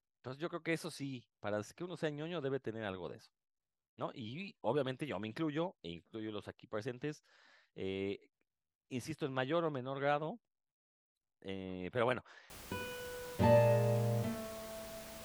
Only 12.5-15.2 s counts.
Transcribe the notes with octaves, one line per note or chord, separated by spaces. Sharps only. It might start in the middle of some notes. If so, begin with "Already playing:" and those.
B4
A#2 G#3 G#4 D5 A5
A3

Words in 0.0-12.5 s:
Entonces yo creo que eso sí, para que uno sea ñoño debe tener algo de eso. ¿No? Y obviamente yo me incluyo, e incluyo los aquí presentes, eh, insisto, en mayor o menor grado, eh, pero bueno.